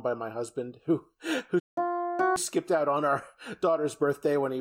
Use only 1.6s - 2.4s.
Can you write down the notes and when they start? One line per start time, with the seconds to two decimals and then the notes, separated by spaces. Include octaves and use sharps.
1.77 F4
2.19 F#4